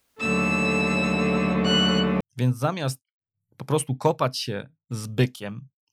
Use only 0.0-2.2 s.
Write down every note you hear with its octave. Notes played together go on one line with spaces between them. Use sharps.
D#2 D3 F#3 A3 E6
F#6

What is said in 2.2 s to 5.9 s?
Więc zamiast po prostu kopać się z bykiem,